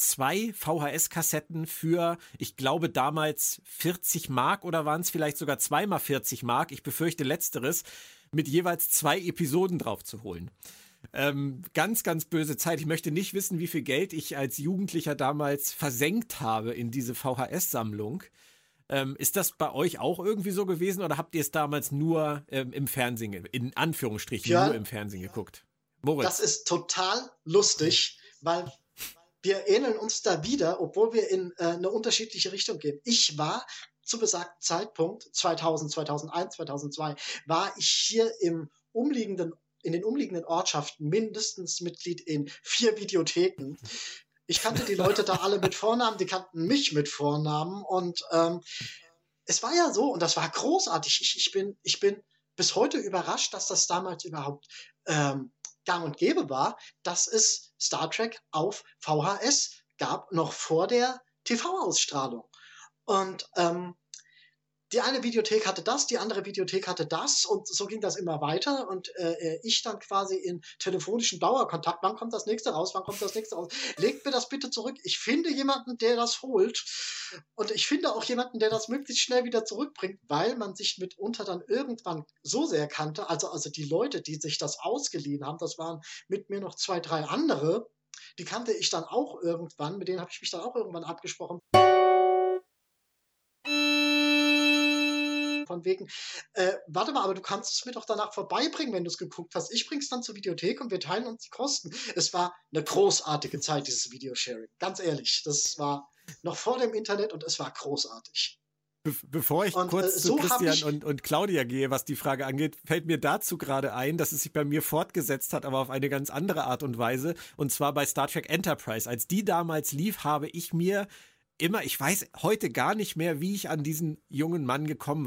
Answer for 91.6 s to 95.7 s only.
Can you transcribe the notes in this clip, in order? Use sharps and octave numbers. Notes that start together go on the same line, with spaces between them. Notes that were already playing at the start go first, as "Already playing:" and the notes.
F#4 G4 C#5 D5 F#5
D4 E6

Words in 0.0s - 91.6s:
zwei VHS-Kassetten für, ich glaube damals 40 Mark oder waren es vielleicht sogar zweimal 40 Mark, ich befürchte letzteres, mit jeweils zwei Episoden drauf zu holen. Ähm, ganz, ganz böse Zeit. Ich möchte nicht wissen, wie viel Geld ich als Jugendlicher damals versenkt habe in diese VHS-Sammlung. Ähm, ist das bei euch auch irgendwie so gewesen oder habt ihr es damals nur ähm, im Fernsehen, in Anführungsstrichen, ja, nur im Fernsehen geguckt? Moritz. Das ist total lustig, weil wir ähneln uns da wieder, obwohl wir in äh, eine unterschiedliche Richtung gehen. Ich war zu besagten Zeitpunkt 2000, 2001, 2002 war ich hier im umliegenden in den umliegenden Ortschaften mindestens Mitglied in vier Videotheken. Ich kannte die Leute da alle mit Vornamen, die kannten mich mit Vornamen und ähm, es war ja so und das war großartig. Ich, ich, bin, ich bin bis heute überrascht, dass das damals überhaupt ähm, gang und gäbe war, dass es Star Trek auf VHS gab, noch vor der TV-Ausstrahlung. Und ähm, die eine Videothek hatte das, die andere Videothek hatte das und so ging das immer weiter und äh, äh, ich dann quasi in telefonischen Dauerkontakt, wann kommt das nächste raus, wann kommt das nächste raus, legt mir das bitte zurück, ich finde jemanden, der das holt und ich finde auch jemanden, der das möglichst schnell wieder zurückbringt, weil man sich mitunter dann irgendwann so sehr kannte, also, also die Leute, die sich das ausgeliehen haben, das waren mit mir noch zwei, drei andere, die kannte ich dann auch irgendwann, mit denen habe ich mich dann auch irgendwann abgesprochen,